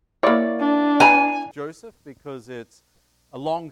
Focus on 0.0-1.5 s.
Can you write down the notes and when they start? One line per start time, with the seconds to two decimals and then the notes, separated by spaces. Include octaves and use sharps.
0.23 A#3 E4 C#5 D5 A6
0.60 D4
1.00 B4 G#5 A#5 B5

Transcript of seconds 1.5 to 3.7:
Joseph because it's a long